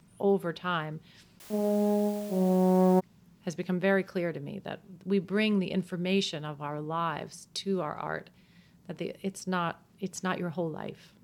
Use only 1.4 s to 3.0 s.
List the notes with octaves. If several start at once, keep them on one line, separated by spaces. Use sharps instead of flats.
G#3
F#3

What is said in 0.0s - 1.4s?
over time